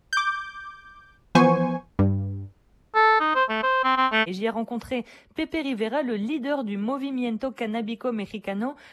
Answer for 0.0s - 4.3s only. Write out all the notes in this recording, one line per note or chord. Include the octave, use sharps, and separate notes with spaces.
D6 G6
E3 F3 B3 C5 G#5 C#6
G2
A4
D#4
C5
A3
C5
C4
C4
A3